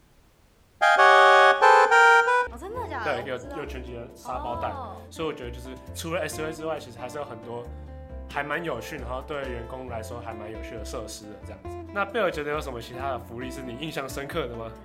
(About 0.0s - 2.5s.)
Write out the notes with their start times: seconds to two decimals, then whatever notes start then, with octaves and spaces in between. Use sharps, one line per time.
0.82 D#5 F5 G5 G#5
0.98 G4 C#5 D#5 F#5 G#5
1.62 G#4 A4 B4 C5 G5 A5
1.91 A#4 G5
2.27 B4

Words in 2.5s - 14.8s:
哦，真的假的？对，有有拳击的沙包袋。所以我觉得就是除了 SUA 之外，其实还是有很多 还蛮有趣，然后对员工来说还蛮有趣的设施的这样子。那贝尔觉得有什么其他的福利是你印象深刻的吗？